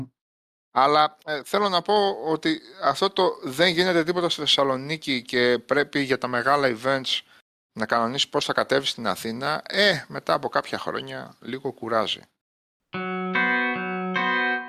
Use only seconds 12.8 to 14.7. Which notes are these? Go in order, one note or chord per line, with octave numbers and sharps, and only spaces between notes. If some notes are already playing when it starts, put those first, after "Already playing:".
F#3
B3 F#4 C5
F#3
B3 F#4 C5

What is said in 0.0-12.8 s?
Αλλά ε, θέλω να πω ότι αυτό το δεν γίνεται τίποτα στη Θεσσαλονίκη και πρέπει για τα μεγάλα events να κανονίσεις πώς θα κατέβεις στην Αθήνα, ε, μετά από κάποια χρόνια λίγο κουράζει.